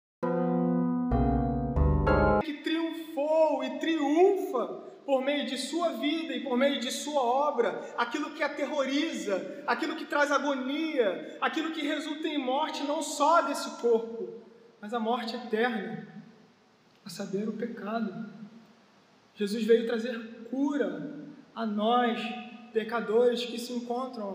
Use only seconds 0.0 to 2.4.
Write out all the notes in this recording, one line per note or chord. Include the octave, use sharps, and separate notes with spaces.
F3 B3
B1 C#3 A#3 G5
G#1 D2 G2
G#2 G#3 A4 C#5 F6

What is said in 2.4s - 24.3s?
que triunfou e triunfa por meio de sua vida e por meio de sua obra, aquilo que aterroriza, aquilo que traz agonia, aquilo que resulta em morte não só desse corpo, mas a morte eterna, a saber, o pecado. Jesus veio trazer cura a nós, pecadores que se encontram